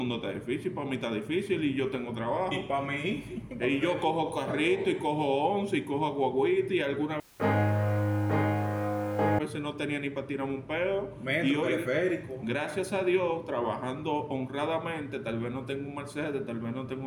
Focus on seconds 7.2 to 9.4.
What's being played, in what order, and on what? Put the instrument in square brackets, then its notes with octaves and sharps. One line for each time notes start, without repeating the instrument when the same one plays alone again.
[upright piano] D#2 D#3 G#3 D#4 G#4 [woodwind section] G#2
[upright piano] D#2 D#3 G#3 D#4 G#4
D#3 G#3 D#4 G#4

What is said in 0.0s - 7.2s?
mundo está difícil, para mí está difícil y yo tengo trabajo. Y para mí, Y yo cojo carrito y cojo once y cojo aguaguita y algunas